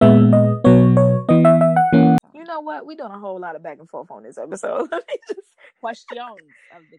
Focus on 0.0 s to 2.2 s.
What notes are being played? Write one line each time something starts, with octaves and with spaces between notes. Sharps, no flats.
A#2 G#3 B3 E5
D#5
B2 F#3 B3 C#5
C#5
E3 B3 D#5
E5
E5
F#5
E3 A#3 C#4